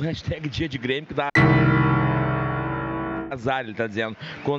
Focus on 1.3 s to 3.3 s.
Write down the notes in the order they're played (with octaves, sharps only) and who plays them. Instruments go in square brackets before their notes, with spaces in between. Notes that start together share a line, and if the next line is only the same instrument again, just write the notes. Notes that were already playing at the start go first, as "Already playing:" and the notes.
[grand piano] F#1 C2 D#3 B6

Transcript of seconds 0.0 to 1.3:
hashtag dia de Grêmio que dá